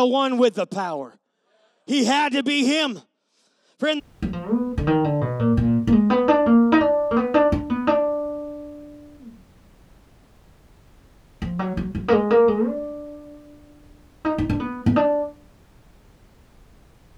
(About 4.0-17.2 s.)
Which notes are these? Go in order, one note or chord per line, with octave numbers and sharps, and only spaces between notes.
F#3
F3
B3
D3
D#3
D3
B2
A#2
A#2
A#3
G#3
B3
D4
A#3
D#4
D4
A#3
B3
D4
D4
B3
D4
F#3
F3
F#3
F#3
F#3
A#3
G#3
A#3
G#3
D4
D#4
D#4
D4
B3
B3
D4